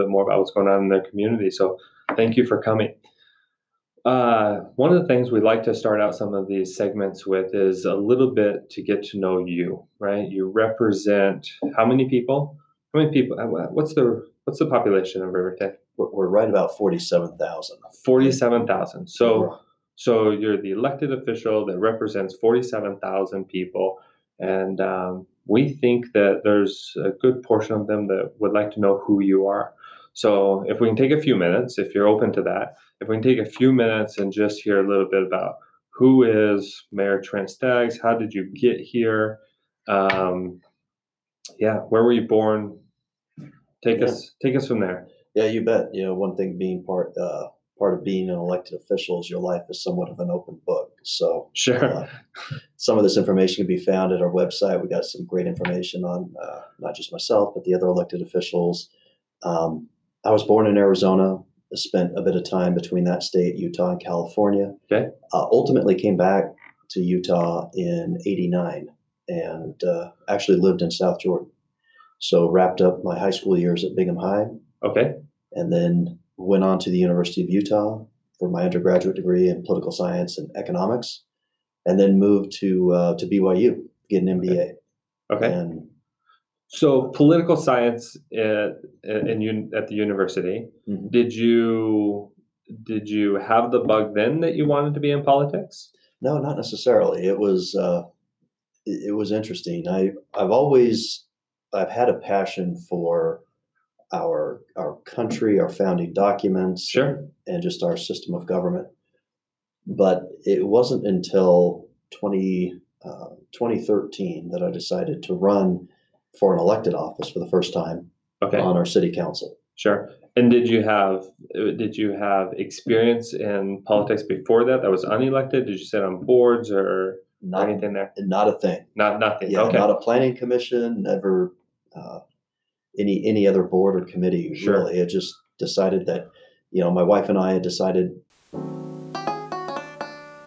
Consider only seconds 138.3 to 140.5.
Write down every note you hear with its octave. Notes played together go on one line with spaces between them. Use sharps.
D#3 F#3 A3 C4
G4
G#4
F#4
C#4
D4
D4